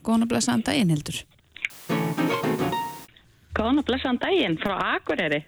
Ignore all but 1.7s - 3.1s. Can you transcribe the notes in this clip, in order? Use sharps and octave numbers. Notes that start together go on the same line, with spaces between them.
D3 E3 A3 C#4 C#5
E3 F3 C4 D4 D#4 G#4
A#4 C#5 D#5 G#5 A5 C6
B2 D#3 G#3 A3 C4
F2 D3 F#3 B3 C#4 F4
A#5